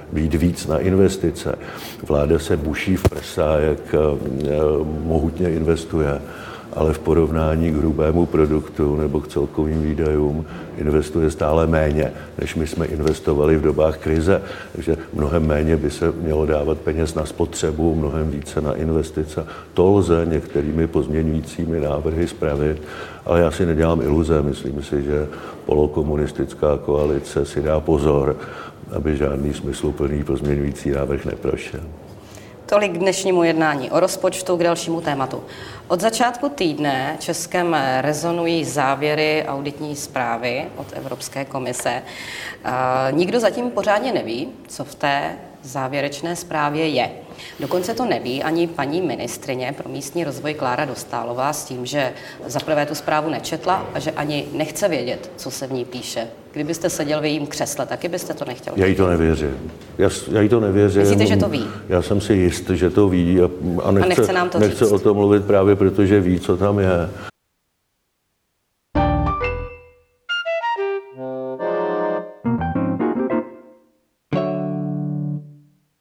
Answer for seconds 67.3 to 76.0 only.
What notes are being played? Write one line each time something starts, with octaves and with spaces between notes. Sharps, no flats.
A#1 D#2 D4 D5 G5
D6
E1 B4 C7 E7
F6
E5
A#5
G4
C3
F3 F#3 G#3 D#4 C5 D5
B2 A#3
E2 G5
G#2 F3 C4 C#4 D#4
A#3 D#4 F4 F#4 G#4
A#3 C4 D#4 G4
A#3 D#4 F4 C5 E5
D3 F#3 C#5 E5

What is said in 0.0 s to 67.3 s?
být víc na investice. Vláda se buší v prsa, jak eh, mohutně investuje ale v porovnání k hrubému produktu nebo k celkovým výdajům investuje stále méně, než my jsme investovali v dobách krize. Takže mnohem méně by se mělo dávat peněz na spotřebu, mnohem více na investice. To lze některými pozměňujícími návrhy spravit, ale já si nedělám iluze. Myslím si, že polokomunistická koalice si dá pozor, aby žádný smysluplný pozměňující návrh neprošel. Tolik k dnešnímu jednání o rozpočtu, k dalšímu tématu. Od začátku týdne Českem rezonují závěry auditní zprávy od Evropské komise. Nikdo zatím pořádně neví, co v té závěrečné zprávě je. Dokonce to neví ani paní ministrině pro místní rozvoj Klára Dostálová s tím, že zaprvé tu zprávu nečetla a že ani nechce vědět, co se v ní píše. Kdybyste seděl v jejím křesle, taky byste to nechtěl. Já jí to nevěřím. Já, já jí to nevěřím. Myslíte, že to ví? Já jsem si jist, že to ví a, a nechce, a nechce, nám to nechce říct. o tom mluvit právě, protože ví, co tam je.